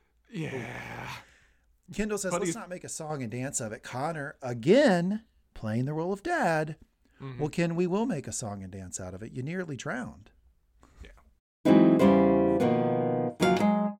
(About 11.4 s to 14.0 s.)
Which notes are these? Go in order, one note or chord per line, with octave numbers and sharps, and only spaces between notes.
E3 F#3 G#3 C4 D#4 E4
E2 C#3 G3 C#4 E4 C5
B2 D#3 F3 A#3 B3
D#2 C#3 F3 F#3 B4 F5
F#3 G#3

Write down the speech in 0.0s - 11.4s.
yeah. Kendall says, Buddy- "Let's not make a song and dance of it." Connor again playing the role of dad. Mm-hmm. Well, Ken, we will make a song and dance out of it. You nearly drowned.